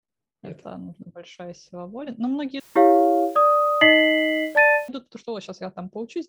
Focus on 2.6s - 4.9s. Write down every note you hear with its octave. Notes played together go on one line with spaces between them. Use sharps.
E4 G4 C#5 F5
D5 D#6
D#4 D#5 B6 C7 F#7
D5 A5 A6 D#7